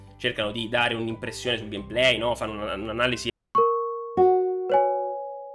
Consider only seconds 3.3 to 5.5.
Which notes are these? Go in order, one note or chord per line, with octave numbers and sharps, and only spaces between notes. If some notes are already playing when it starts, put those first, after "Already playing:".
A#4 C#6
F#4
B4 C#5 G#5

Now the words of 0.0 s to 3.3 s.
cercano di dare un'impressione sul gameplay, no? fanno un'analisi